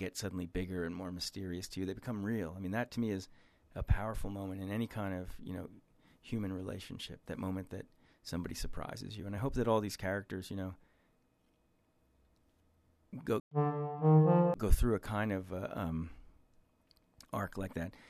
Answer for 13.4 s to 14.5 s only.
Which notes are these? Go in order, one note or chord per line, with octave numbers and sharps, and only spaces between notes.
D3
D#3
F3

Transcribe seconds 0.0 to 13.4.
get suddenly bigger and more mysterious to you. They become real. I mean, that to me is a powerful moment in any kind of you know human relationship. That moment that somebody surprises you, and I hope that all these characters, you know go